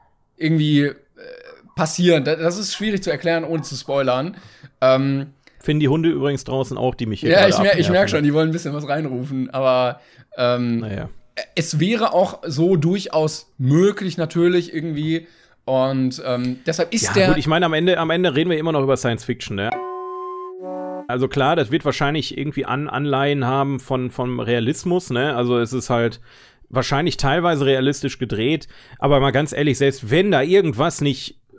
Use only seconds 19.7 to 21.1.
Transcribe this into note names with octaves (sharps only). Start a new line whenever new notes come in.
F#4 D5 F#5 C6
F#3 D4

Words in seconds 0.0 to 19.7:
irgendwie äh, passiert. Da- Das ist schwierig zu erklären, ohne zu spoilern. Ähm, Finden die Hunde übrigens draußen auch, die mich hier ja, ich, mer ich merke schon, die wollen ein bisschen was reinrufen, aber ähm, Naja. es wäre auch so durchaus möglich, natürlich irgendwie. Und ähm, deshalb ist Ja, der. gut, ich meine, am Ende, am Ende reden wir immer noch über Science Fiction, ne?